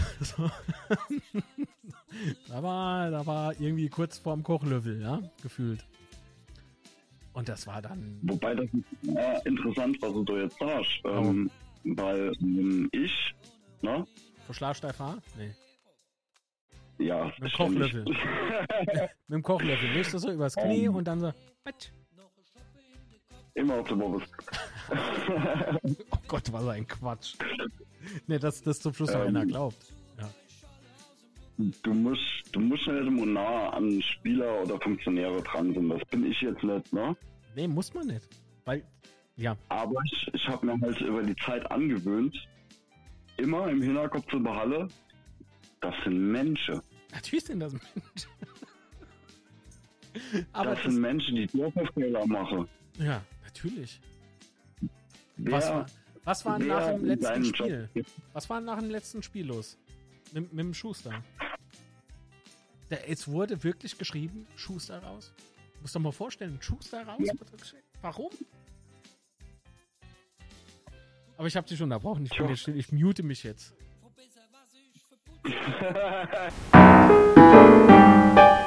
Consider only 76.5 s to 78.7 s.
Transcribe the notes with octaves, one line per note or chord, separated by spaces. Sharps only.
B1 E2 D#4
G#4
E3
B2 A3 A#3 D4 G#4
G#2 G3 G4
D5 G5 G#5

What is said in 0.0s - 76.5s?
So. da, war, da war irgendwie kurz vorm Kochlöffel, ja, gefühlt. Und das war dann. Wobei das ist interessant, was du da jetzt sagst. Ähm, weil ähm, ich, ne? Verschlagst Haar? Nee. Ja, Mit dem. Kochlöffel. Mit dem Kochlöffel. Legst du so übers Knie Ähm. und dann so. Patsch. Immer auf der Bobbes. Oh Gott, was ein Quatsch. Nee, dass das zum Schluss noch Ähm. einer glaubt. Ja. Du musst, du musst nicht immer nah an Spieler oder Funktionäre dran sind. Das bin ich jetzt nicht, ne? Nee, muss man nicht. Weil, ja, Aber ich, ich habe mir halt über die Zeit angewöhnt, immer im Hinterkopf zu behalten, das sind Menschen. natürlich sind das Menschen. Das das, sind Menschen, die Fehler machen. ja, natürlich. Wer, Was war, was war nach dem letzten Spiel? Job- Was war nach dem letzten Spiel los? Mit, mit dem Schuster. Der, es wurde wirklich geschrieben, Schuster raus. Muss doch mal vorstellen, Schuster raus. Ja. Warum? Aber ich habe dich unterbrochen. Ich, bin jetzt ich mute mich jetzt.